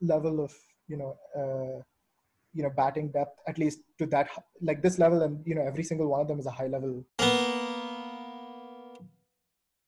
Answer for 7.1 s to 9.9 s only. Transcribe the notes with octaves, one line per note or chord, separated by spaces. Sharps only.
A#3 B3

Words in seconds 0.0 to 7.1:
level of you know uh, you know batting depth at least to that like this level and you know every single one of them is a high level